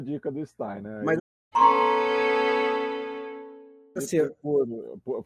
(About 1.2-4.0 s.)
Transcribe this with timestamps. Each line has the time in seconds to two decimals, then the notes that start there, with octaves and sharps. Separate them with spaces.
1.55 B3 C#4 A4 A#5 C6 C#6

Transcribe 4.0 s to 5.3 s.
assim, por, por